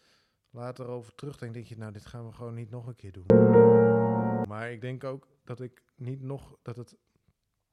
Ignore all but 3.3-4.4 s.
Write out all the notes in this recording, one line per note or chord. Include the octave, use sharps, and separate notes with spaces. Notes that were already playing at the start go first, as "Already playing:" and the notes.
Already playing: A#2 F#3 A3 A#4 C5
A#4